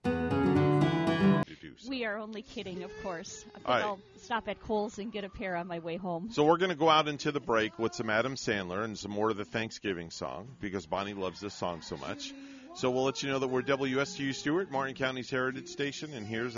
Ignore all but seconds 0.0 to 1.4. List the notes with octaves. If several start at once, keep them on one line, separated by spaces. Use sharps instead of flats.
E2 B3
C#3 C#4
D3 F#3
D3 D4
D2 E3 E4
E3 E4
D3 G3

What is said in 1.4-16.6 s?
to do so. We are only kidding, of course. I think All right. I'll stop at Kohl's and get a pair on my way home. So we're going to go out into the break with some Adam Sandler and some more of the Thanksgiving song because Bonnie loves this song so much. So we'll let you know that we're WSTU Stuart, Martin County's Heritage Station, and here's